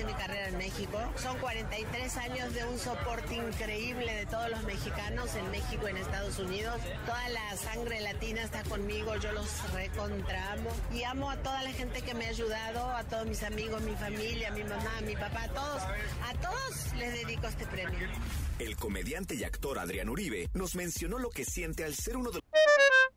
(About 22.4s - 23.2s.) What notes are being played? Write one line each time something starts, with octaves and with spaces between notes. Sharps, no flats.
D#5
D5
C#5
C5